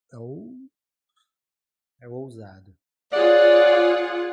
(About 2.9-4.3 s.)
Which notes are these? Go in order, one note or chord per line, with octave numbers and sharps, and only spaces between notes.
F4 G#4 C#5 D5 F#5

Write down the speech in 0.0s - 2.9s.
É o. É o ousado.